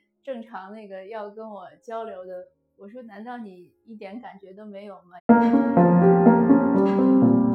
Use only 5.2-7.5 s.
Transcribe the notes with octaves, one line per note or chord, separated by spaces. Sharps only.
A#3
C#4
F3
G4
A#3
C#4
G3
C4
A#2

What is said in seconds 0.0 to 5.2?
正常那个要跟我交流的。我说：“难道你一点感觉都没有吗？